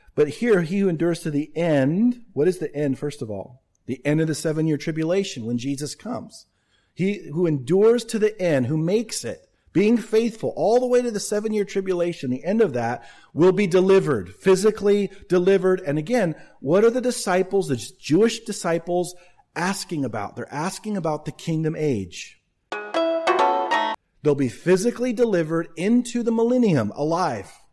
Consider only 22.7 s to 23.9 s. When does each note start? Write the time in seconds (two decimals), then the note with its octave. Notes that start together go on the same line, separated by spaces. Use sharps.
22.72 G#3
22.94 E4 E5
23.27 B2 G3 F4 F#4
23.39 B3 C#4 A4
23.71 A3 D#4 A#5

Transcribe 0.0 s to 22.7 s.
But here, he who endures to the end, what is the end, first of all? The end of the seven year tribulation when Jesus comes. He who endures to the end, who makes it, being faithful all the way to the seven year tribulation, the end of that will be delivered, physically delivered. And again, what are the disciples, the Jewish disciples asking about? They're asking about the kingdom age.